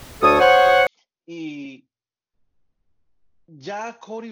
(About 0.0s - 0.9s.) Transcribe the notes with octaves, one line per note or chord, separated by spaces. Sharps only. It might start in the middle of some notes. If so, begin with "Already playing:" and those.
D2 A4 C#5 A5 D#6
C5 C#5 F#5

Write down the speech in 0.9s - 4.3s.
Y ya Cody